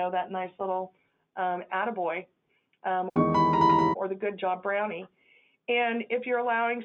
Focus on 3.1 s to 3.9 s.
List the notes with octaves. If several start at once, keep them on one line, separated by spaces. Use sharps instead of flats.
E2 D#3 G#3 D#4 C#6
B5
A#5
B5
A#5
B5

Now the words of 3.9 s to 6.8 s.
or the good job brownie. And if you're allowing